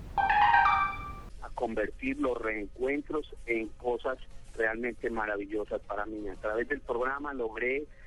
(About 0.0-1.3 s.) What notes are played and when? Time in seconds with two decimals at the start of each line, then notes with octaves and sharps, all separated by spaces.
0.18 G5
0.30 G#5
0.41 A#5
0.53 G5
0.65 D6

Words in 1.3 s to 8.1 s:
convertir los reencuentros en cosas realmente maravillosas para mí. A través del programa logré